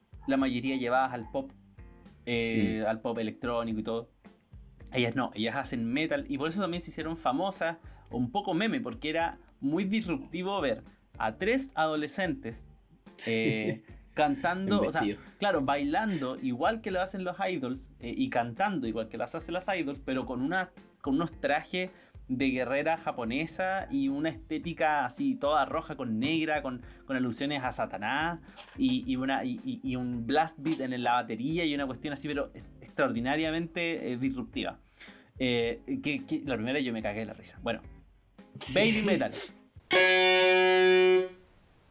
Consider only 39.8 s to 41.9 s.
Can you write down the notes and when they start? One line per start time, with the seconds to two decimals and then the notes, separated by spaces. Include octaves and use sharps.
39.93 F#4 C#5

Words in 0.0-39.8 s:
la mayoría llevadas al pop, eh, al pop electrónico y todo. Ellas no, ellas hacen metal y por eso también se hicieron famosas, un poco meme, porque era muy disruptivo ver a tres adolescentes eh, cantando, o sea, claro, bailando igual que lo hacen los idols eh, y cantando igual que las hacen las idols, pero con, una, con unos trajes de guerrera japonesa y una estética así toda roja con negra, con, alusiones a Satanás y, una, y, un blast beat en la batería y una cuestión así, pero extraordinariamente eh, disruptiva. que, la primera yo me cagué la risa. Bueno, Baby Metal.